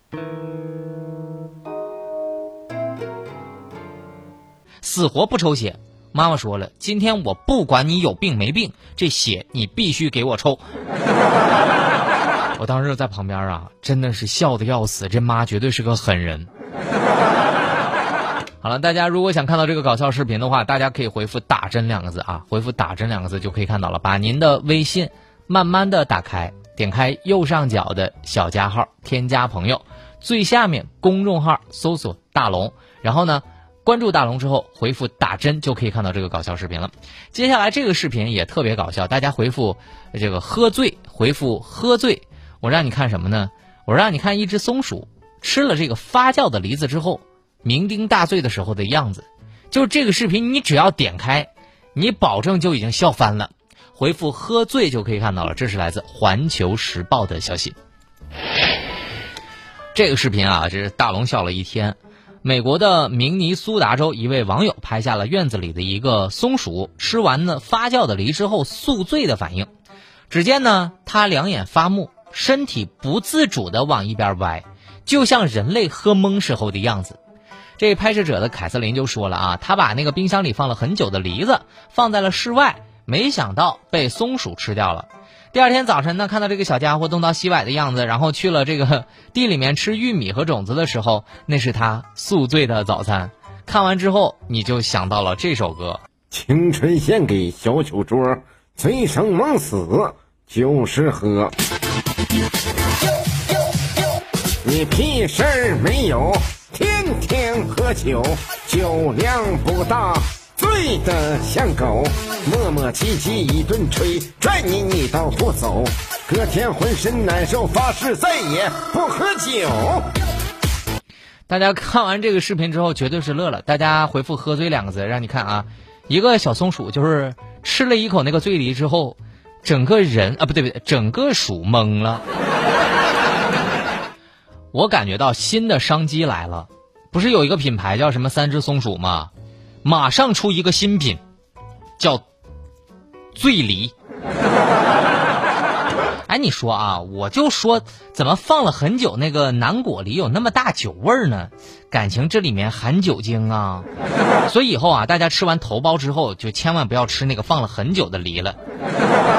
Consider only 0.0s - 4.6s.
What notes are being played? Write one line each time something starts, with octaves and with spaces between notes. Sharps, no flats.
D#3 E3
G#3 D#4 F#4 D#6
A#2 C4 E4
F#3 F#4 A#4
G2 C#3 C4
F#2 D3 F3